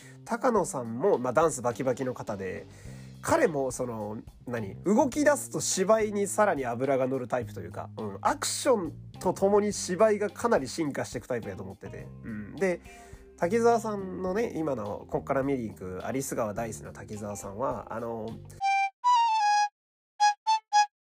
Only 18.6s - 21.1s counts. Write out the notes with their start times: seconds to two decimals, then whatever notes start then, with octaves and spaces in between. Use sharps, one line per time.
18.61 G5
19.04 B5
19.16 A#5
19.28 A5
19.40 G#5
20.20 G#5
20.47 A5
20.73 G#5